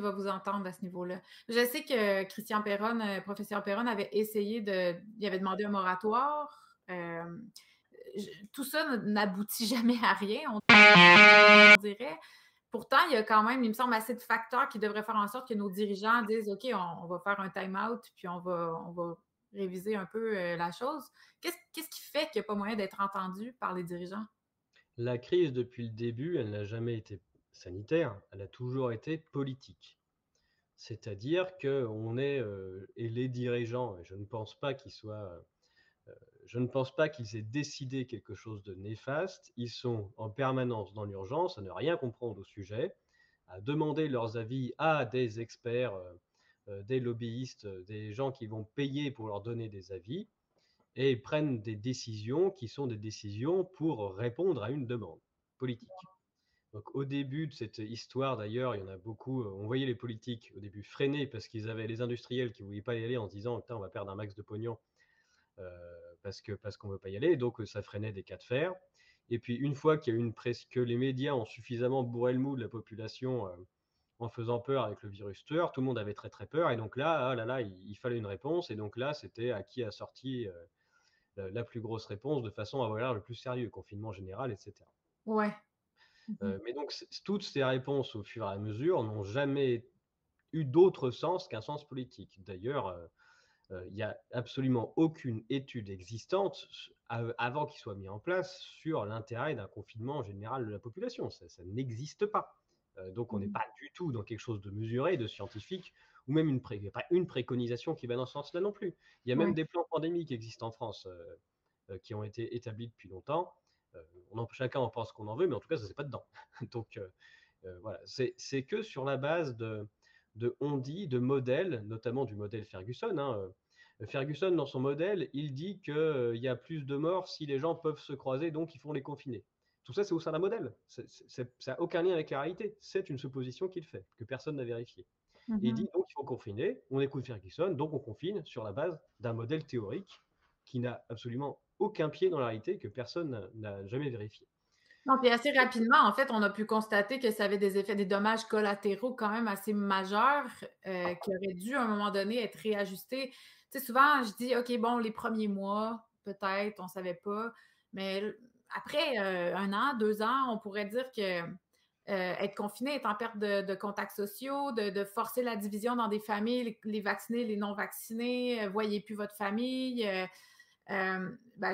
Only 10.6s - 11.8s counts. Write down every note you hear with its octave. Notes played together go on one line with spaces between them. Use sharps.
A#3
G#3
F3
G#3